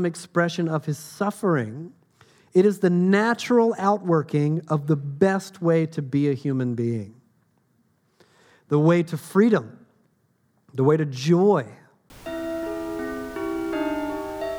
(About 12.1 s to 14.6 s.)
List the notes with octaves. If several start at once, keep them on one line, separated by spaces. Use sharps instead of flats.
C4 E4 E5
E4 G#4
C4
E4 G4
D4 D#4 D#5
G4
E5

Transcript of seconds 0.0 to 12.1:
expression of his suffering, it is the natural outworking of the best way to be a human being. The way to freedom, the way to joy,